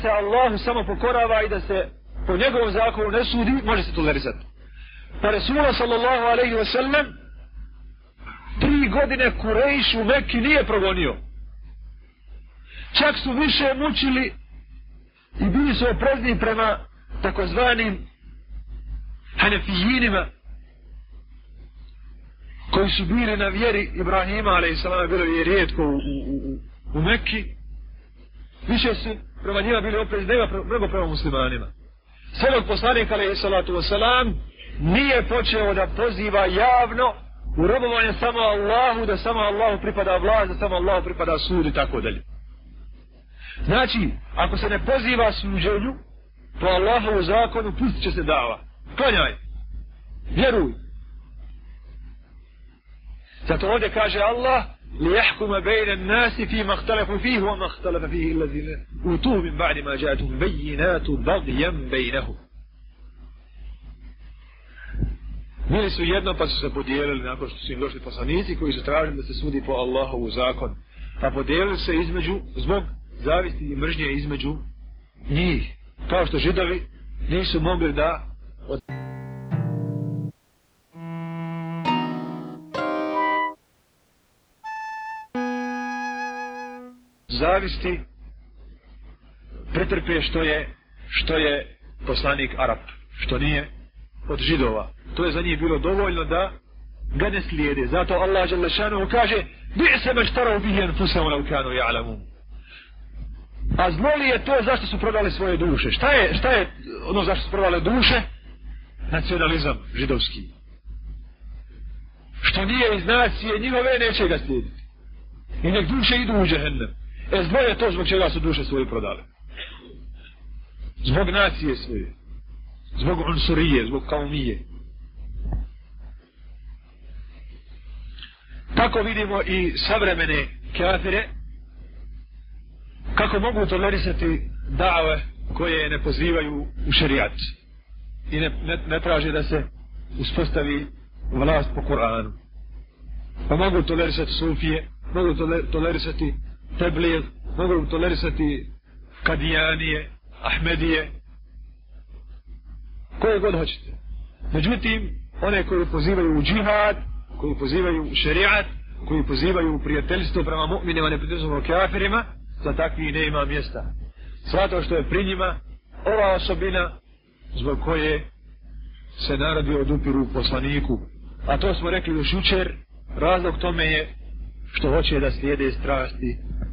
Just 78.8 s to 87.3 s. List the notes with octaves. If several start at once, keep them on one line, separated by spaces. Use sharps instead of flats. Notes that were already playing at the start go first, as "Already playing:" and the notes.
C2 B6
A#2 D3 E3 G3
E3
D2 B3 D#4 A#5
D#4 G4 C5 C#5 F5
B5
A5
B3 G#5